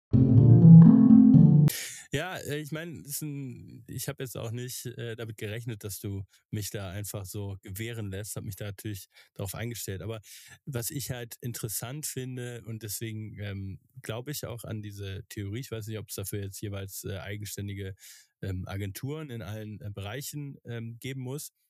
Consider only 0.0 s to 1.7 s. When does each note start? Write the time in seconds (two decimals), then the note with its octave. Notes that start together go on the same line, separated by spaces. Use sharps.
0.13 A2 C3
0.29 C3
0.37 A#2 D3
0.50 F3
0.61 C3 E3
0.85 A3 C4
1.09 A3 C4
1.34 D3 F3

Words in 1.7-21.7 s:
Ja, äh, ich meine, ich habe jetzt auch nicht äh, damit gerechnet, dass du mich da einfach so gewähren lässt, habe mich da natürlich darauf eingestellt. Aber was ich halt interessant finde und deswegen ähm, glaube ich auch an diese Theorie, ich weiß nicht, ob es dafür jetzt jeweils äh, eigenständige ähm, Agenturen in allen äh, Bereichen ähm, geben muss,